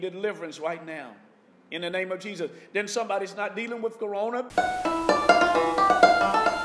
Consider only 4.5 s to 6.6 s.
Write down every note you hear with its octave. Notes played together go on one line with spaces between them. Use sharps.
F#5
E4
D5
F5
F4
E3
G4
F#5
F5
G3
A4
F5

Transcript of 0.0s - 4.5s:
deliverance right now in the name of Jesus. Then somebody's not dealing with corona,